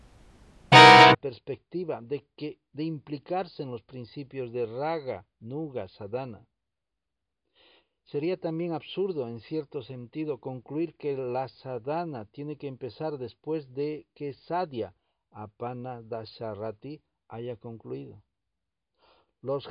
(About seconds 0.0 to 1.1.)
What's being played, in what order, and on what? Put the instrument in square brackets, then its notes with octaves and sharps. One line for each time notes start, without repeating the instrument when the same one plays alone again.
[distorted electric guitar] C3 E4 [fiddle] D#4 A#4 [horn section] B4 F#5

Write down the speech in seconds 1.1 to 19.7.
perspectiva de, que, de implicarse en los principios de raga, nuga, sadhana. Sería también absurdo, en cierto sentido, concluir que la sadhana tiene que empezar después de que sadhya, apana dasharati, haya concluido. Los